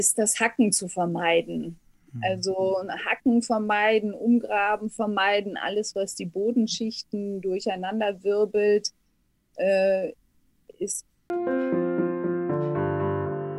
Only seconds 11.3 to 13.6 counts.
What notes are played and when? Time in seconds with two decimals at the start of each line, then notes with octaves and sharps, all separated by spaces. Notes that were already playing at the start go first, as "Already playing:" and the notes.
Already playing: F4
11.47 C4
11.72 F3
11.98 F3
12.24 F3
12.49 D3
12.75 G2
13.00 G2
13.26 G2